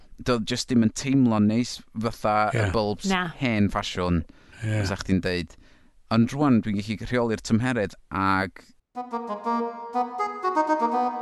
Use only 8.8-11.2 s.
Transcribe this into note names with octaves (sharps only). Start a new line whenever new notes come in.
B3
A#3
G#3
A#3
B3
G#4
F#4
D#4
D#4
A#3
B3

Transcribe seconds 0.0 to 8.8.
doedd just ddim yn teimlo'n neis fatha yeah. y bulbs Na. hen ffasiwn, yeah. os chdi'n deud. Ond rwan dwi'n gallu rheoli'r tymheredd ag